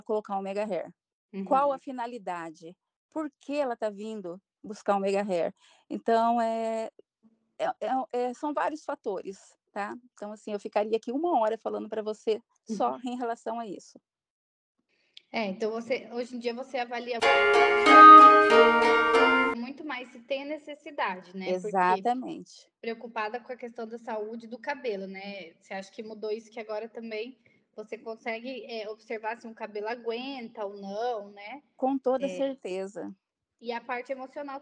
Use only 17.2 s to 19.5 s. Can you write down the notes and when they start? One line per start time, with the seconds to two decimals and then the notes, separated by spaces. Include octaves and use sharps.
17.22 A#3 F4 G#4 C#5
17.54 A#3 F4 G#4 C#5
17.86 D#4 G#4 D#5 G#5
18.18 D#4 G#4 D#5 G#5
18.50 A#3 D#4 A#4
18.82 A#3 D#4 A#4
19.14 C4 F4 A#4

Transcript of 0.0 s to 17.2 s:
colocar um mega hair. Uhum. Qual a finalidade? Por que ela está vindo buscar um mega hair? Então, é, é, é, é, são vários fatores, tá? Então, assim, eu ficaria aqui uma hora falando para você só uhum. em relação a isso. É, então você hoje em dia você avalia